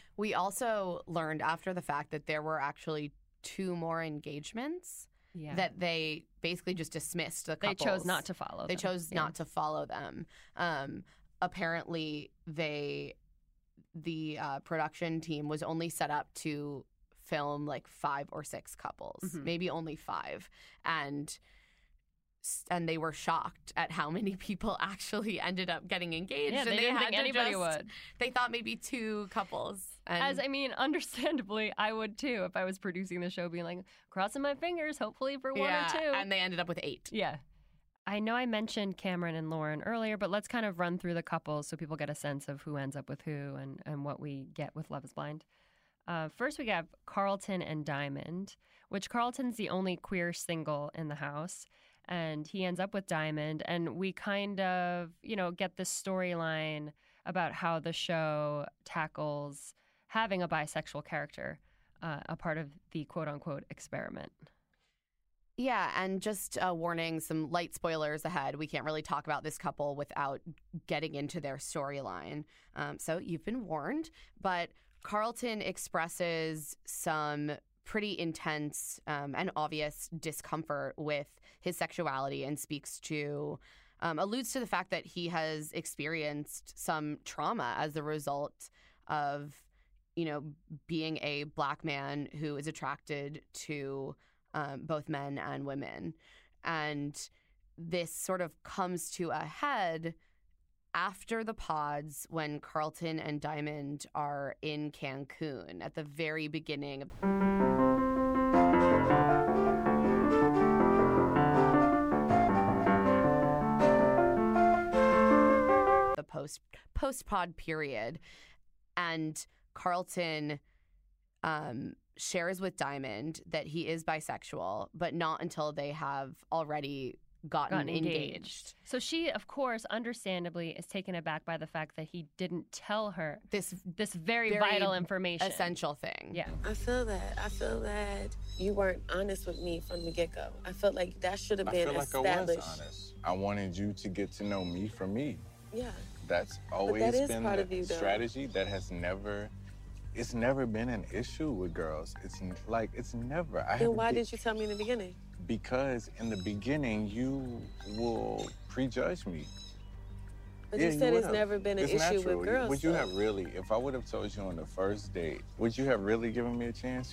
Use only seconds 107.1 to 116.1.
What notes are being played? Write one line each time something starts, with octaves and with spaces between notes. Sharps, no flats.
G3
G3
C3
C4
C4
C4
C4
F2 F5
F2
C5
F1
C5
D3
F4 A4
D2
G4
F4
D2
F2 G4
D4
A4
D3
G4
A3
F2
F1
F2
D3
C3 G4
D4
F5
D4
D2
A1 F5
G2
G5
A1
F5
G2
C4 D5
D3
D3
A3
C3 D5
C3
F4
A3
F4 F5
F4
A3 C5
A3
D4
D4
G4
G4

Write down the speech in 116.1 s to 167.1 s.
the post post pod period. And Carlton um, shares with Diamond that he is bisexual, but not until they have already gotten, gotten engaged. engaged. So she, of course, understandably, is taken aback by the fact that he didn't tell her this this very, very vital information, essential thing. Yeah. I feel that. I feel that you weren't honest with me from the get go. I felt like that should have I been feel like I was established. honest. I wanted you to get to know me for me. Yeah. That's always is been part the of you, though. strategy that has never it's never been an issue with girls. It's like it's never. I Then have why didn't you tell me in the beginning? because in the beginning you will prejudge me. But Yeah, you said would it's have. never been an It's issue natural. with girls. Would you though. have really, if I would have told you on the first date, would you have really given me a chance?